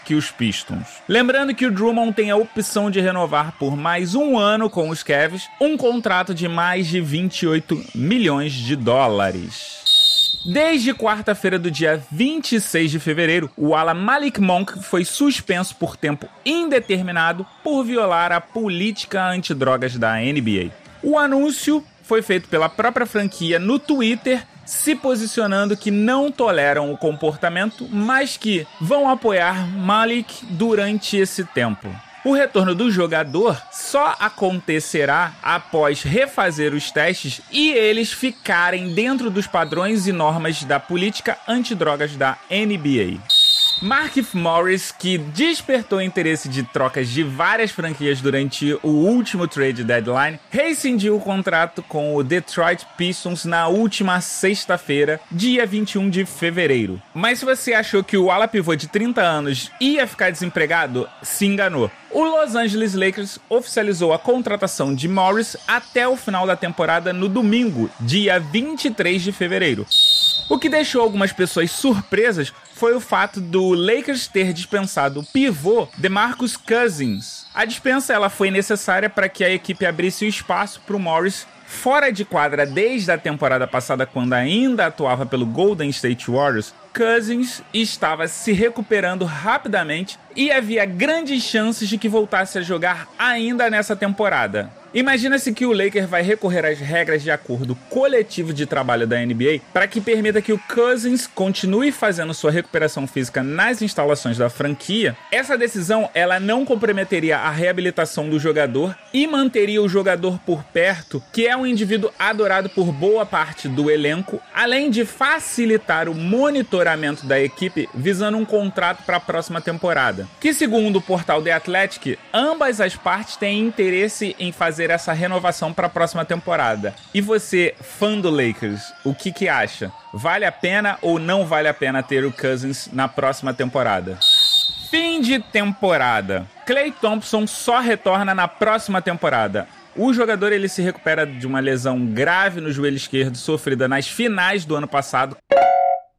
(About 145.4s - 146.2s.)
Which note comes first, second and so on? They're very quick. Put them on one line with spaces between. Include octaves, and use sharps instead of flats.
C#5 F5 F#5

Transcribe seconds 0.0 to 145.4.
que os Pistons. Lembrando que o Drummond tem a opção de renovar por mais um ano com os Cavs, um contrato de mais de 28 milhões de dólares. Desde quarta-feira do dia 26 de fevereiro, o ala Malik Monk foi suspenso por tempo indeterminado por violar a política antidrogas da NBA. O anúncio foi feito pela própria franquia no Twitter, se posicionando que não toleram o comportamento, mas que vão apoiar Malik durante esse tempo. O retorno do jogador só acontecerá após refazer os testes e eles ficarem dentro dos padrões e normas da política antidrogas da NBA. Markif Morris, que despertou interesse de trocas de várias franquias durante o último trade deadline, rescindiu o contrato com o Detroit Pistons na última sexta-feira, dia 21 de fevereiro. Mas se você achou que o ala pivô de 30 anos ia ficar desempregado, se enganou. O Los Angeles Lakers oficializou a contratação de Morris até o final da temporada no domingo, dia 23 de fevereiro. O que deixou algumas pessoas surpresas foi o fato do Lakers ter dispensado o pivô DeMarcus Cousins. A dispensa ela foi necessária para que a equipe abrisse o espaço para o Morris fora de quadra desde a temporada passada, quando ainda atuava pelo Golden State Warriors, Cousins estava se recuperando rapidamente e havia grandes chances de que voltasse a jogar ainda nessa temporada. Imagina-se que o Laker vai recorrer às regras de acordo coletivo de trabalho da NBA para que permita que o Cousins continue fazendo sua recuperação física nas instalações da franquia. Essa decisão ela não comprometeria a reabilitação do jogador e manteria o jogador por perto, que é um indivíduo adorado por boa parte do elenco, além de facilitar o monitoramento da equipe visando um contrato para a próxima temporada. Que segundo o portal The Athletic, ambas as partes têm interesse em fazer essa renovação para a próxima temporada. E você, fã do Lakers, o que que acha? Vale a pena ou não vale a pena ter o Cousins na próxima temporada? Fim de temporada. Clay Thompson só retorna na próxima temporada. O jogador ele se recupera de uma lesão grave no joelho esquerdo sofrida nas finais do ano passado,